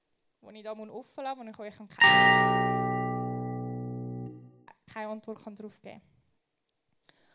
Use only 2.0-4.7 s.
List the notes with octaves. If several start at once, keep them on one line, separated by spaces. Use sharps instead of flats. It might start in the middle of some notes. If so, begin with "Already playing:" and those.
B1 G4 A#5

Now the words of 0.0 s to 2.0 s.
die ich da offen lasse, wo ich euch